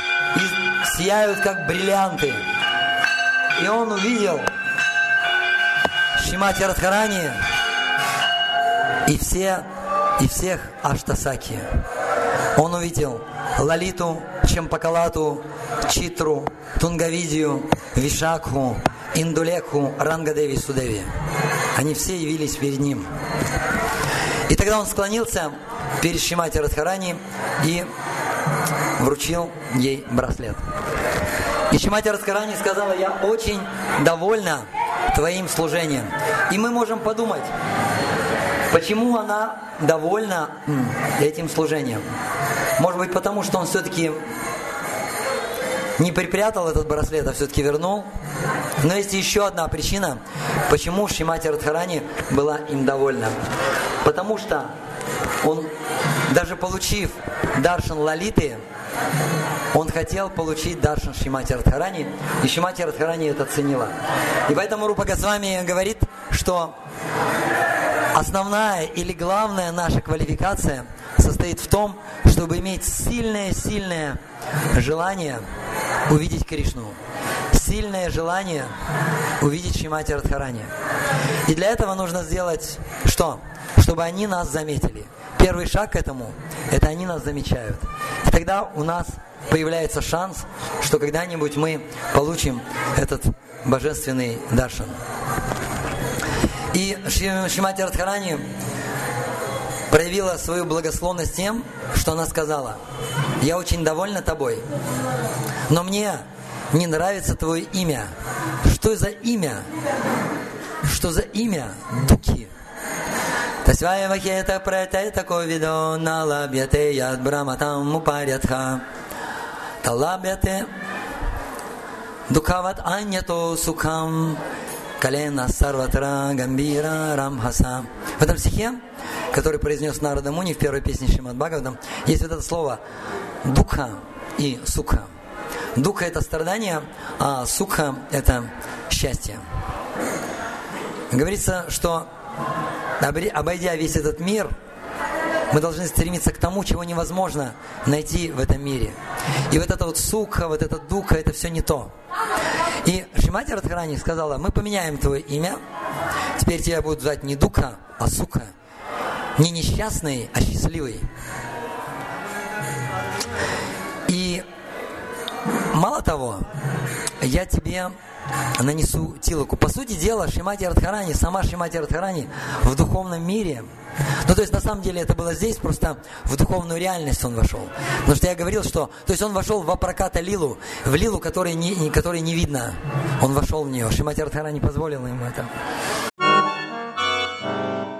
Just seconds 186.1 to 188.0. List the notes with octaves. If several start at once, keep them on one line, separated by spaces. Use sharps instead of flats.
G#2 D#3 G3 F#4 C#6 F6
A5
A#3
F#2 B3 C#6 D6 E6 F#6
G#2 C3 G3 A3